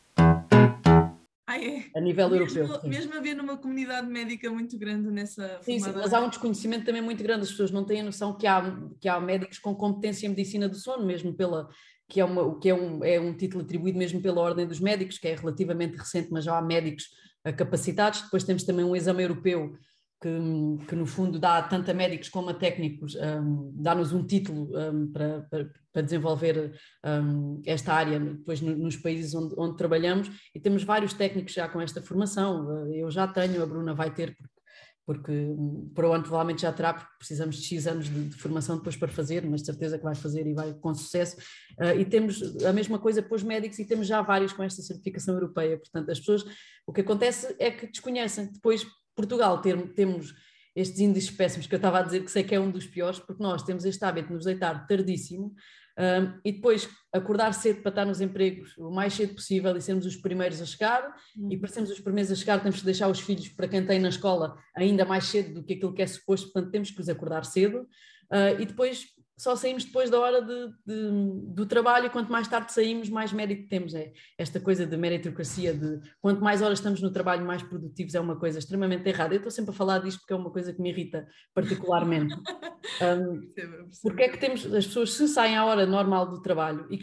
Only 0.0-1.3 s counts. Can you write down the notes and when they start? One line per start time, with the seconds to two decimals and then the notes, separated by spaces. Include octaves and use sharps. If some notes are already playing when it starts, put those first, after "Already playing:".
0.18 E2
0.52 B2 G#3
0.86 E2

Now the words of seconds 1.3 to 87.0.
Ah, é? A nível mesmo, europeu. Sim. Mesmo haver uma comunidade médica muito grande nessa. Sim, sim, mas há um desconhecimento também muito grande. As pessoas não têm a noção que há, que há médicos com competência em medicina do sono, mesmo pela. que é, uma, que é, um, é um título atribuído mesmo pela Ordem dos Médicos, que é relativamente recente, mas já há médicos capacitados. Depois temos também um exame europeu que, que, no fundo dá tanto a médicos como a técnicos, um, dá-nos um título um, para, para, para, desenvolver um, esta área depois no, nos países onde, onde, trabalhamos. E temos vários técnicos já com esta formação, eu já tenho, a Bruna vai ter, porque, porque para o ano provavelmente já terá, porque precisamos de X anos de, de, formação depois para fazer, mas de certeza que vai fazer e vai com sucesso, uh, e temos a mesma coisa para os médicos e temos já vários com esta certificação europeia, portanto as pessoas, o que acontece é que desconhecem, depois Portugal ter, temos estes índices péssimos que eu estava a dizer que sei que é um dos piores, porque nós temos este hábito de nos deitar tardíssimo um, e depois acordar cedo para estar nos empregos o mais cedo possível e sermos os primeiros a chegar, uhum. e para sermos os primeiros a chegar temos que deixar os filhos para quem tem na escola ainda mais cedo do que aquilo que é suposto, portanto temos que os acordar cedo, uh, e depois só saímos depois da hora de, de, do trabalho e quanto mais tarde saímos, mais mérito temos. É esta coisa de meritocracia, de quanto mais horas estamos no trabalho, mais produtivos, é uma coisa extremamente errada. Eu estou sempre a falar disto porque é uma coisa que me irrita particularmente. um, porque é que temos as pessoas, se saem à hora normal do trabalho e que